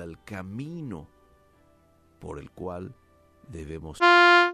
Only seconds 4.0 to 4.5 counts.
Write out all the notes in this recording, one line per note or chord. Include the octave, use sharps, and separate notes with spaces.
F4